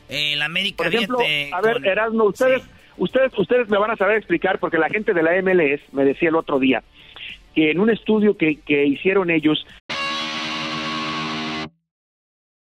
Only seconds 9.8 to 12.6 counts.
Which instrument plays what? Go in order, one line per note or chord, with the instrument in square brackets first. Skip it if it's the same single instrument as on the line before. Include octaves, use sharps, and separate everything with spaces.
[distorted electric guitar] D#2 C#5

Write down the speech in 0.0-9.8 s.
Eh, el América. Por ejemplo, a ver, Erasmo, ustedes, ustedes, ustedes me van a saber explicar porque la gente de la MLS me decía el otro día que en un estudio que, que hicieron ellos